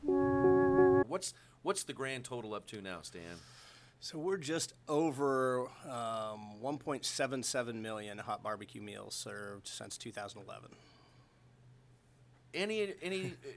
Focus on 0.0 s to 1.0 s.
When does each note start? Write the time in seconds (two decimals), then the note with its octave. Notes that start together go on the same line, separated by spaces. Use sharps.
0.02 D4
0.08 C#4 F#4
0.44 F#4
0.78 F#4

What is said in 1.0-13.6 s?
What's what's the grand total up to now, Stan? So we're just over um, 1.77 million hot barbecue meals served since 2011. Any any